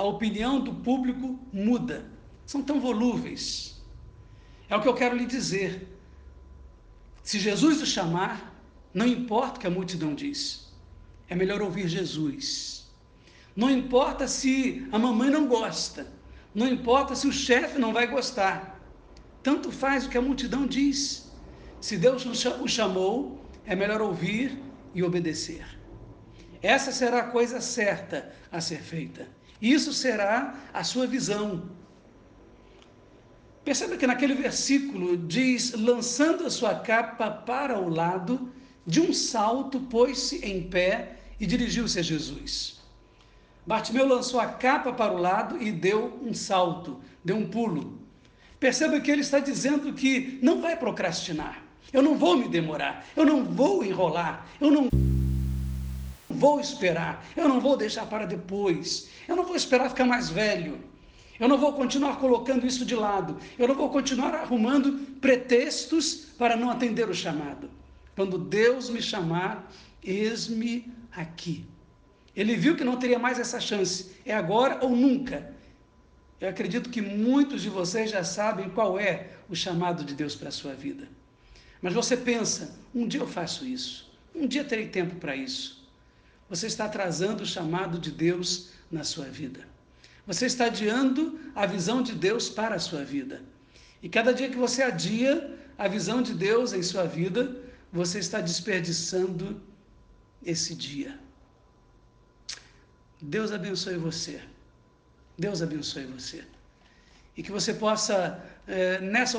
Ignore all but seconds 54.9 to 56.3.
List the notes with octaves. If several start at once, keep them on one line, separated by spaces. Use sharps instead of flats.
C2